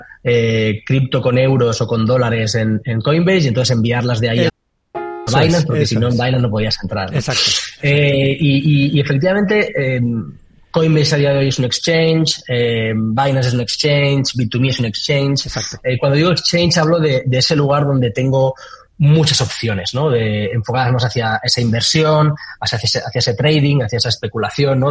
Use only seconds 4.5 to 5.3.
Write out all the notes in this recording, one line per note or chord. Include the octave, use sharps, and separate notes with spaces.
F4 G#4